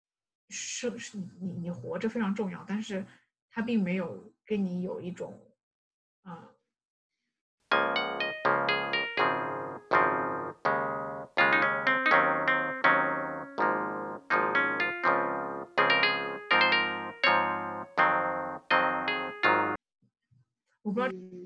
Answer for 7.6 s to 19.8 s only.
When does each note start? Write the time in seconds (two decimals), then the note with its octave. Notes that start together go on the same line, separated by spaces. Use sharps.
7.71 C#2 C#3 F3 A#3 G#5
7.96 F#5
8.20 D#5
8.45 C#2 C#3 F3 A#3
8.69 G#4
8.93 A#4
9.17 G#1 F#2 C#3 F3 C4 G#4
9.91 G#1 F#2 C#3 F3 C4
10.65 D#2 C#3 G#3
11.37 D#2 C#3 G#3 F4
11.53 D#4
11.62 C#4
11.87 C4
12.06 D#4
12.11 D#2 D#3 F#3 C4 C#4
12.48 C4
12.84 D#2 D#3 F#3 C4 C#4
13.58 G#1 G#2 F3 A#3
14.30 G#1 G#2 F3 A#3 D#4
14.55 C#4
14.80 F4
15.04 C#2 C#3 F3 C4
15.78 C#2 C#3 F3 C4 G#4
15.90 A#4
16.03 G#4
16.51 G#2 F3 C4 A#4
16.61 C5
16.72 A#4
17.24 G#2 F3 C4 C#5
17.98 F2 D#3 F#3 C4
18.71 F2 D#3 F#3 C4 D#5
19.08 G#4
19.43 G#1 G#2 D#3 F#3 F4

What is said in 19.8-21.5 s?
我不知道